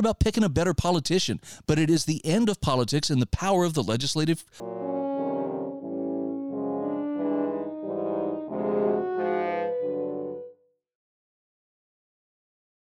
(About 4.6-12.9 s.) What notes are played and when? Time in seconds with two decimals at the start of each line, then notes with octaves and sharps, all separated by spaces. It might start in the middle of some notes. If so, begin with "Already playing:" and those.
Already playing: A#2 F#3
4.82 C#4
5.15 F2 C3 D#3 G3
5.49 C#4
5.82 A2 E3 G3 C#4
6.49 F#2 C#3 F3 G#3
6.81 D4
7.15 G2 E3 G#3
7.48 D#4
7.81 G#2 E3 G3
8.48 D2 C3 F3 G#3
8.81 F#4
9.15 G#2 F3 G#3
9.48 B4
9.81 G2 D3 F#3
10.14 B4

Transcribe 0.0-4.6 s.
about picking a better politician, but it is the end of politics and the power of the legislative